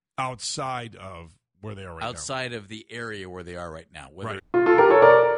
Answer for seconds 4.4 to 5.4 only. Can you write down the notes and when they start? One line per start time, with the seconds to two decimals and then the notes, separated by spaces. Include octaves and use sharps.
4.54 F4
4.66 F4 A4
4.78 G4 A#4
4.90 A4 C#5
5.02 A#4 D5